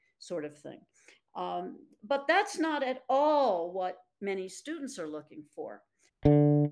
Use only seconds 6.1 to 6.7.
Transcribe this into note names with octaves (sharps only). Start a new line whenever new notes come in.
D3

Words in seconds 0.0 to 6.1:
sort of thing. Um, but that's not at all what many students are looking for.